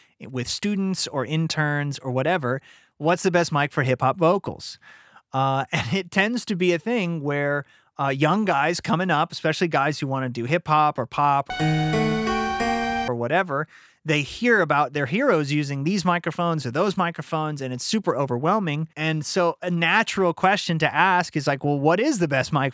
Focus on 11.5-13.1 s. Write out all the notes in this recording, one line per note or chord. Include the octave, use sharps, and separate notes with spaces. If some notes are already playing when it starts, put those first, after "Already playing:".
Already playing: F#5
D#3
A3
F#4 G5
A#3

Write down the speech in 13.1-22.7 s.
or whatever, they hear about their heroes using these microphones or those microphones, and it's super overwhelming. And so, a natural question to ask is like, well, what is the best mic